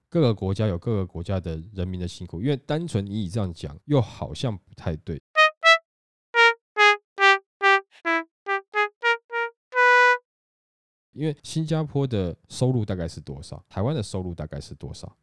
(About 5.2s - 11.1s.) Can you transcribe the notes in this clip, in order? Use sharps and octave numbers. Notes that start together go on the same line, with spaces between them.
D#5
E5
A#4
G#4
G4
G4
E4
G4
G#4
A#4
A#4
B4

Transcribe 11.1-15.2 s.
因为新加坡的收入大概是多少？台湾的收入大概是多少？